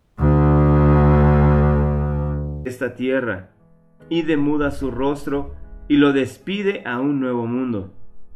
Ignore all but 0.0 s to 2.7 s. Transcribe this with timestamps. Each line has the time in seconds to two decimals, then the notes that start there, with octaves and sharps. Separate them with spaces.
0.19 D2 D3